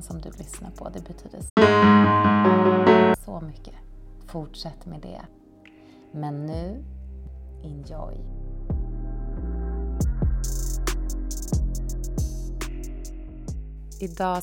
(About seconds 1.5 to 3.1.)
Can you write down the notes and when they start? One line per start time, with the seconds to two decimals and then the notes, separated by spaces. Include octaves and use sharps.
1.57 A3
1.61 G#2 G#3
1.82 G#2
2.04 G#2
2.24 G#2
2.45 F#3
2.65 F#3
2.87 F#3 A3